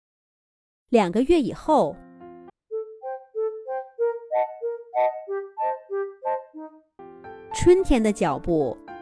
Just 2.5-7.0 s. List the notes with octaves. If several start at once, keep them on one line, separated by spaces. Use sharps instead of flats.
A4
C5 G5
A4
C5 G5
A#4
D#5 F#5 A5
A#4
D#5 F#5 A5
G4
C5 D#5 A5
G4
C5 D#5 A5
D#4